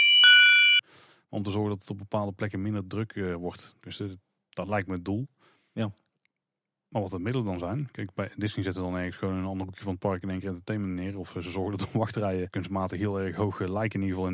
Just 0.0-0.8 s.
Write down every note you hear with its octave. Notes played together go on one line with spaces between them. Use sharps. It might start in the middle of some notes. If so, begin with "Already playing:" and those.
Already playing: D7 F#7
F#6